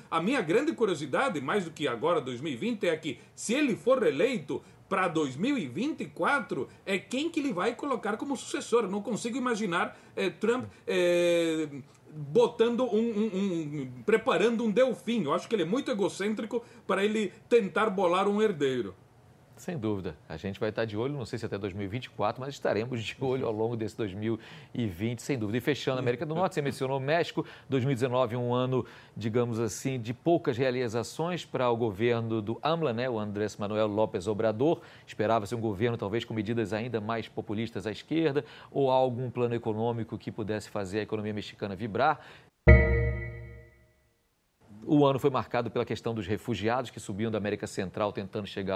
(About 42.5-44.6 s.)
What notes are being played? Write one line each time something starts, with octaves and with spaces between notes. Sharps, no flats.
C2 A#2 A#4 D#5 B6 C#7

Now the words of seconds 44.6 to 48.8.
O ano foi marcado pela questão dos refugiados que subiam da América Central tentando chegar